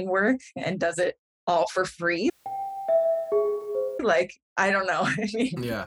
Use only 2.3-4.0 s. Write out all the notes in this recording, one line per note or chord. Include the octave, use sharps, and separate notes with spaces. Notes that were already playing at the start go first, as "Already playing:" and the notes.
G5
E5
G#4
C5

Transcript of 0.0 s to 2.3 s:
work and does it all for free.